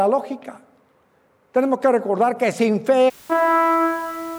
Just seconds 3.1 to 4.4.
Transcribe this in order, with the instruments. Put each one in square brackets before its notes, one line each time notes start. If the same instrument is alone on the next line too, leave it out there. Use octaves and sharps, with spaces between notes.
[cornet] E4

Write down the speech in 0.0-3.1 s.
la lógica. Tenemos que recordar que sin fe